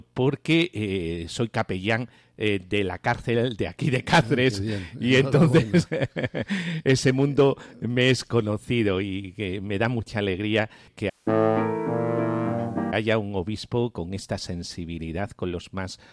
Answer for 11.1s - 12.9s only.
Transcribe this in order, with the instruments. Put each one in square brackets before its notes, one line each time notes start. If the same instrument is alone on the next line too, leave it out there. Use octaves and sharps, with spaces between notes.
[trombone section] A2 [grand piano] E3
[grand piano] A3 E4 A#4
[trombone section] A#2 [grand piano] E3
[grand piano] A3 E4 A#4
G2
E3 G3 A#3